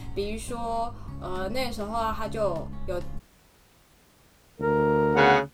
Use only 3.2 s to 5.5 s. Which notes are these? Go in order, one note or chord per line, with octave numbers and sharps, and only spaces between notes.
D2 A#4
C#3 B3 F#5